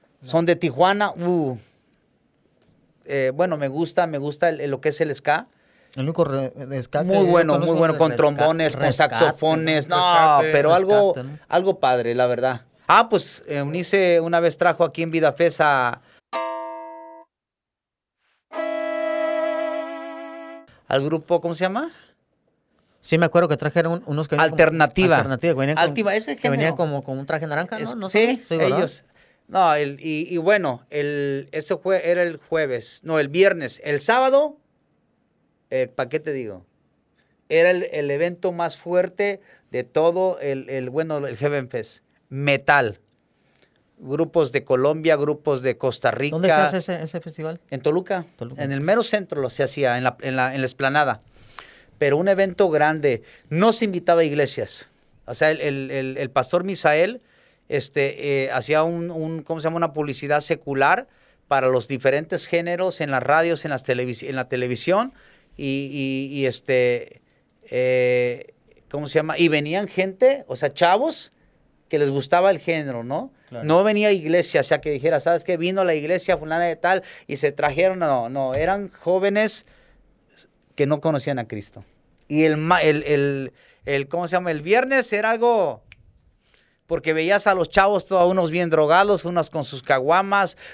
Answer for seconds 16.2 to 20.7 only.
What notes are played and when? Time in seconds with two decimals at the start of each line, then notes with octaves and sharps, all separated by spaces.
16.33 E4 C5 A#5 D6
18.53 C#4 E4 D#5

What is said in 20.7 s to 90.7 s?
al grupo, ¿cómo se llama? Sí, me acuerdo que trajeron un- unos que venían como- Alternativa. alternativa, que venían con- Altiva, ese que venía género. como con un traje naranja, ¿no? ¿No sí? ¿verdad? ellos. No, el, y, y bueno, el, ese fue, era el jueves, no, el viernes. El sábado, ¿para qué te digo? Era el, el evento más fuerte de todo el, el, bueno, el Heaven Fest. Metal. Grupos de Colombia, grupos de Costa Rica. ¿Dónde se hace ese, ese festival? En Toluca, Toluca. En el mero centro lo se hacía, en la, en la, en la esplanada. Pero un evento grande. No se invitaba a iglesias. O sea, el, el- el- el pastor Misael este, eh, hacía un, un, ¿cómo se llama? Una publicidad secular para los diferentes géneros en las radios, en, las televis- en la televisión. Y, y- y, este, eh, ¿cómo se llama? Y venían gente, o sea, chavos que les gustaba el género, ¿no? Claro. No venía iglesia, o sea, que dijera, ¿sabes qué? Vino la iglesia fulana de tal y se trajeron, no, no, eran jóvenes que no conocían a Cristo. Y el, el, el, el, ¿cómo se llama? El viernes era algo, porque veías a los chavos todos unos bien drogados, unos con sus caguamas,